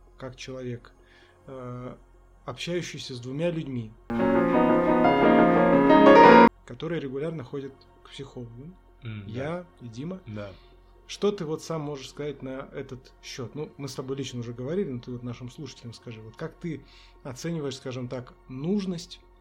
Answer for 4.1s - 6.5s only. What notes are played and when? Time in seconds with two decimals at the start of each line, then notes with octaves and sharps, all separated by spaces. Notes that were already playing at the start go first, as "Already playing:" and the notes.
Already playing: A#2
4.19 F#3 C#4
4.35 F3
4.53 B3 D#4
4.70 F3
4.87 B3 D#4
5.04 C#3 F5
5.21 F3 A#3 D#4
5.39 F3
5.55 A#3 C#4
5.72 C#3
5.89 G#3 D#4
6.06 F3 C#5
6.15 A#4
6.23 A#3 C#4 B4
6.32 A#4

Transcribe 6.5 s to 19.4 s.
которые регулярно ходят к психологу, mm, я да. и Дима. Да. Что ты вот сам можешь сказать на этот счет? Ну, мы с тобой лично уже говорили, но ты вот нашим слушателям скажи, вот как ты оцениваешь, скажем так, нужность